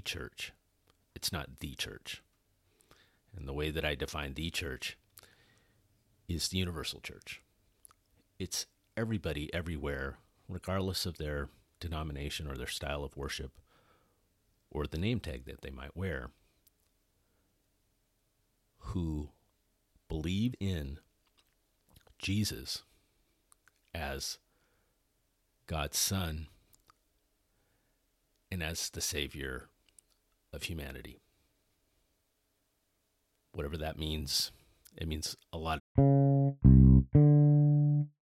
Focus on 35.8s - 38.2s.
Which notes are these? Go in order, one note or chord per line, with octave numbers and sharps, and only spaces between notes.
C#3
C2
D3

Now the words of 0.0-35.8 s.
church. It's not the church. And the way that I define the church is the universal church. It's everybody everywhere, regardless of their denomination or their style of worship or the name tag that they might wear, who believe in Jesus as God's Son and as the Savior of humanity. Whatever that means, it means a lot